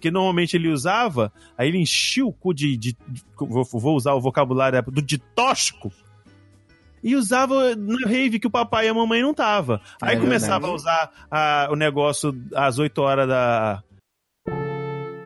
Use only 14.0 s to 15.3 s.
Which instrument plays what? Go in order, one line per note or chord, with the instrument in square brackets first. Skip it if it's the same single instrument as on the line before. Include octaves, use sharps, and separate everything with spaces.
[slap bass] C#3 F3 [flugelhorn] A4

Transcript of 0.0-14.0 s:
Que normalmente ele usava, aí ele enchia o cu de. de- de- vou, vou usar o vocabulário do de tóxico. E usava na rave que o papai e a mamãe não tava. Aí É começava verdade. a usar a- o negócio às 8 horas da,